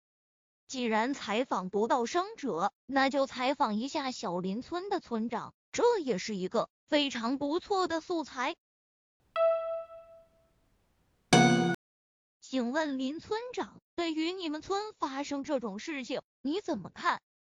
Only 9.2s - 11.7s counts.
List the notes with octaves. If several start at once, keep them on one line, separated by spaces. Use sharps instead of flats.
E5
C#3 F3 A#3 B3 F#5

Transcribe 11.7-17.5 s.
请问林村长，对于你们村发生这种事情，你怎么看？